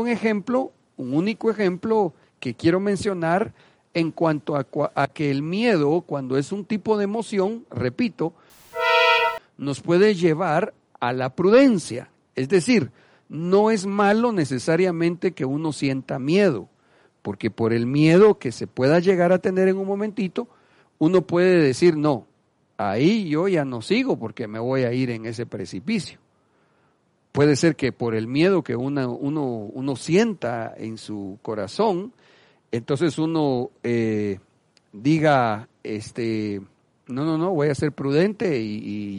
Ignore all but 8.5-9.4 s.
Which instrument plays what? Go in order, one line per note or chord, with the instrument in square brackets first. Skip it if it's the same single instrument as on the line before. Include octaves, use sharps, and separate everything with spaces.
[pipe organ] A#4 B4 E5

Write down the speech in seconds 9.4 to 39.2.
nos puede llevar a la prudencia. Es decir, no es malo necesariamente que uno sienta miedo, porque por el miedo que se pueda llegar a tener en un momentito, uno puede decir, no, ahí yo ya no sigo porque me voy a ir en ese precipicio. Puede ser que por el miedo que uno, uno sienta en su corazón, entonces uno eh, diga, este, no, no, no, voy a ser prudente y,